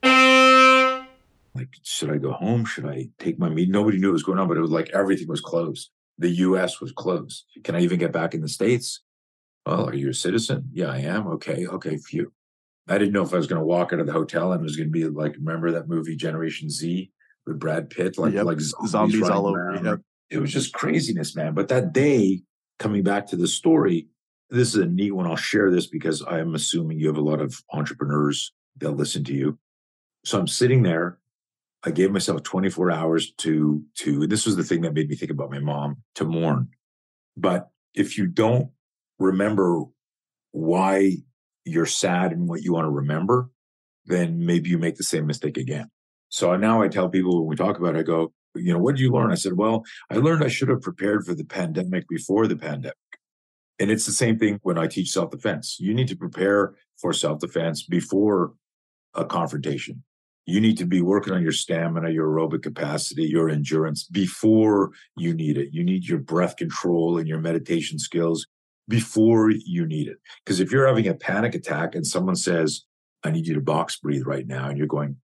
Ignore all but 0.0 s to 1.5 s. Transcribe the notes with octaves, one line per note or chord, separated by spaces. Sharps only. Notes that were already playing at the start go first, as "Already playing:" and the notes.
C4